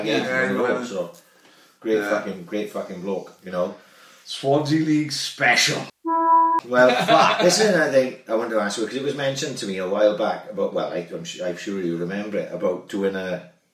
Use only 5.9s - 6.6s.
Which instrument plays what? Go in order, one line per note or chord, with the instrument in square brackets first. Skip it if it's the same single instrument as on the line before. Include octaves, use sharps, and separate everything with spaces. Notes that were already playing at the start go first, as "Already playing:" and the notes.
[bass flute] E4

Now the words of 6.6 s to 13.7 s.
Well, fuck. This is another thing I wanted to ask you because it was mentioned to me a while back about. Well, I, I'm, su- I'm sure you remember it about doing a